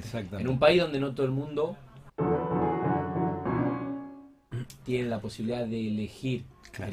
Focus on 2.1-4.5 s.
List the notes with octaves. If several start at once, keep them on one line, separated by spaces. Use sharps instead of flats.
E2 D3 F#3 A4
A4
B4
E2 D3 F#3 A4
G#4
F#4
F#2 D3 F#3
F#2 D3 F#3
C#2 B2 F#3 C#4
D4
C#4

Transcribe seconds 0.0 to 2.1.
Exactamente. En un país donde no todo el mundo